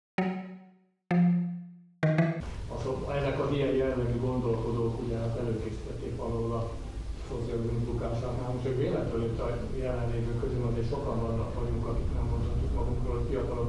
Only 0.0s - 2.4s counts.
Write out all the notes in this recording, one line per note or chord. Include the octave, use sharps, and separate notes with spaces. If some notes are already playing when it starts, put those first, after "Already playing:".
F#3
F3
D#3
E3